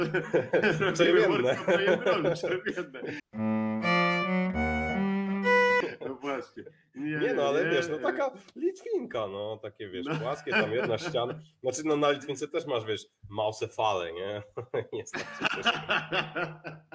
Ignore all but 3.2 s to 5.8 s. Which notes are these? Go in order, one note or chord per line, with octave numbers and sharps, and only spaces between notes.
A2
F3 D5
F#3
D#2 F#5
G3
B4